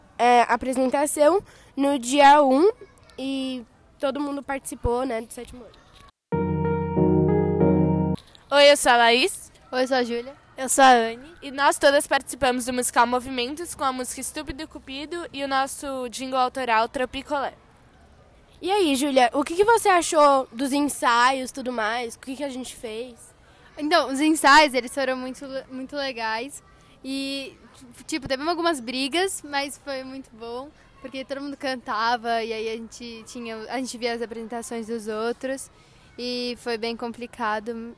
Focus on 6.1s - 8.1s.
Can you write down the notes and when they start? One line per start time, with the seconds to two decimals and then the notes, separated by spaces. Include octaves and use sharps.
6.32 F2 D#3 F#3 A#4
6.65 A#4
6.96 F2 D#3 F#3 F#4
7.28 G#4
7.60 F2 D#3 F#3 C4 A#4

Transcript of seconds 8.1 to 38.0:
Oi, eu sou a Laís. Oi, eu sou a Júlia. Eu sou a Anne. E nós todas participamos do musical Movimentos com a música Estúpido Cupido e o nosso jingle autoral Tropicolé. E aí, Júlia, o que, que você achou dos ensaios e tudo mais? O que, que a gente fez? Então, os ensaios, eles foram muito, muito legais. E, tipo, teve algumas brigas, mas foi muito bom. Porque todo mundo cantava e aí a gente, tinha, a gente via as apresentações dos outros. E foi bem complicado.